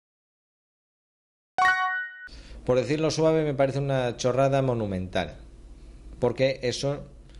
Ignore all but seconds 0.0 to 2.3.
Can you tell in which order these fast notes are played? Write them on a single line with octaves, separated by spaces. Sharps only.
F#5 C#6 A#6 F#6